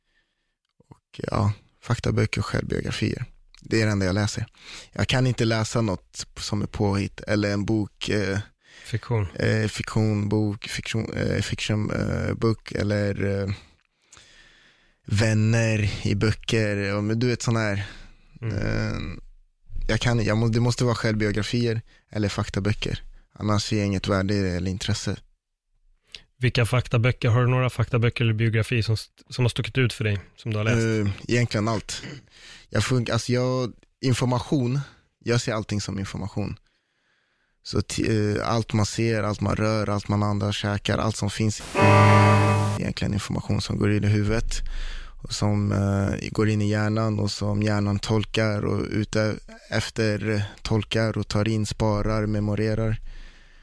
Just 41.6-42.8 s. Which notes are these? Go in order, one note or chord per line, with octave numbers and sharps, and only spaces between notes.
G#2 D3 G3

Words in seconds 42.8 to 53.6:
är egentligen information som går in i huvudet. Och som eh, går in i hjärnan och som hjärnan tolkar och ute efter tolkar och tar in, sparar, memorerar.